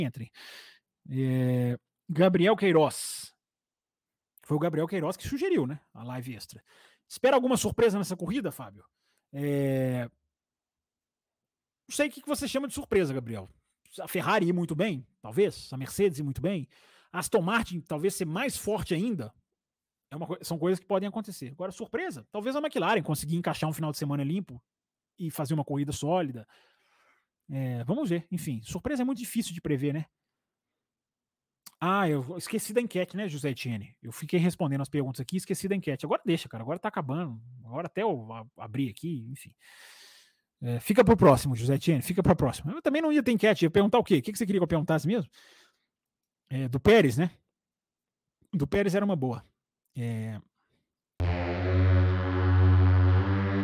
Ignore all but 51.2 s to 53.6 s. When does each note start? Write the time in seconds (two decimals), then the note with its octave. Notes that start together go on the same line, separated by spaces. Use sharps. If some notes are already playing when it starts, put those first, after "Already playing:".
Already playing: F2
51.56 F#2
53.18 G2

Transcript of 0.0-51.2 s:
entrem. É... Gabriel Queiroz. Foi o Gabriel Queiroz que sugeriu, né? A live extra. Espera alguma surpresa nessa corrida, Fábio? É... Não sei o que você chama de surpresa, Gabriel. A Ferrari ir muito bem, talvez. A Mercedes ir muito bem. A Aston Martin talvez ser mais forte ainda. É uma, são coisas que podem acontecer. Agora, surpresa, talvez a McLaren conseguir encaixar um final de semana limpo e fazer uma corrida sólida. É, vamos ver. Enfim, surpresa é muito difícil de prever, né? Ah, eu esqueci da enquete, né, José Etienne? Eu fiquei respondendo as perguntas aqui, esqueci da enquete. Agora deixa, cara. Agora tá acabando. Agora até eu abrir aqui, enfim. É, fica pro próximo, José Etienne. Fica pra próxima. Eu também não ia ter enquete. Ia perguntar o quê? O que você queria que eu perguntasse mesmo? É, do Pérez, né? Do Pérez era uma boa. É...